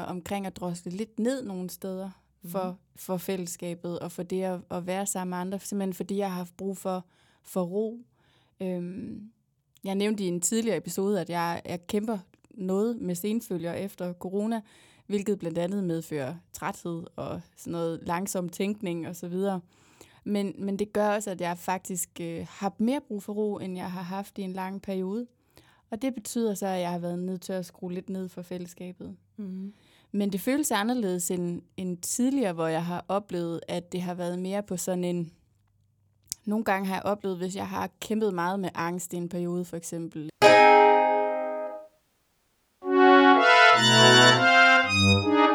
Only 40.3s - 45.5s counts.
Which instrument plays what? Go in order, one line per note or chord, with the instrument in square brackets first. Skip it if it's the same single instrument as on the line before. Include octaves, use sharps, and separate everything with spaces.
[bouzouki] C4 D#4 G#4
[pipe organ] C#4 F#4
A4 B4 E5 F5
B2 A3 E4 A#5 F#6 A6
C4 C5 F5
G2 D#6
D4 D#4 G#4